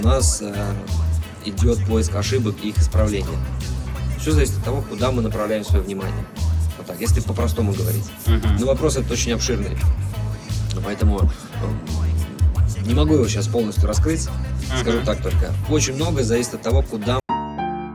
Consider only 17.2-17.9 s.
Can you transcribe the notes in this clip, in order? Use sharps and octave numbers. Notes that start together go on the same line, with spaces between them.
D2 A#5
F3 G5